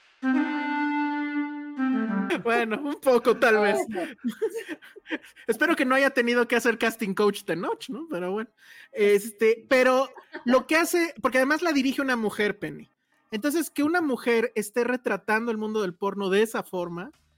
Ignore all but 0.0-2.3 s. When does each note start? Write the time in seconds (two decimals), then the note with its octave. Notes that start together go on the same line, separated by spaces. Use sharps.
0.22 C4
0.34 D#4
0.38 D4
1.77 C4
1.93 A3
2.08 G3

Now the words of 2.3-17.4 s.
Bueno, un poco tal vez. Espero que no haya tenido que hacer casting coach de noche, ¿no? Pero bueno. Este, pero lo que hace, porque además la dirige una mujer, Penny. Entonces, que una mujer esté retratando el mundo del porno de esa forma,